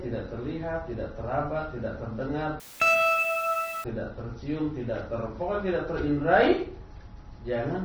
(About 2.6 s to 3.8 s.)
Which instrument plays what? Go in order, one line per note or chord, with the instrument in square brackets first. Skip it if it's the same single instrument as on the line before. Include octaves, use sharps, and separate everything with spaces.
[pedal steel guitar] E5